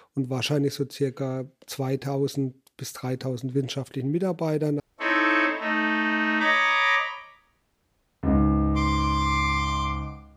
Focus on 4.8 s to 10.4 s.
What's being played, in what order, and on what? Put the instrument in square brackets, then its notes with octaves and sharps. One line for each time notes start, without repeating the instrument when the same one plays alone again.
[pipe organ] C4 D#4 E4 A4 C#5
A3 D#4
C#5 D#5 A#5 B5 D6
[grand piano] C#2 G#2
[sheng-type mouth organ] C6 D6